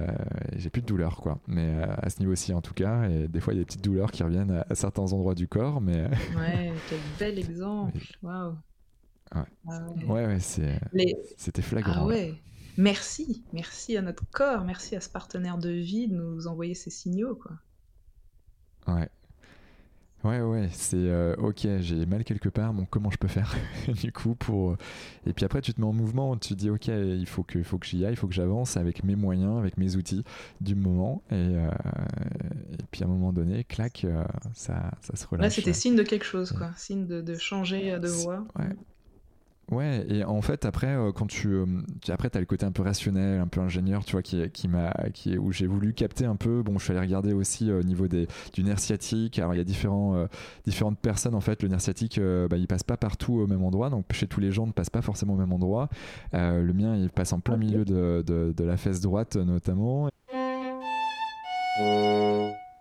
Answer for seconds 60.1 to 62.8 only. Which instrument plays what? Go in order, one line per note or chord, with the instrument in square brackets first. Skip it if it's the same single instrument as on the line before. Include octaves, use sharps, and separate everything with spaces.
[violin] C4
A5
F#5
[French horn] G#2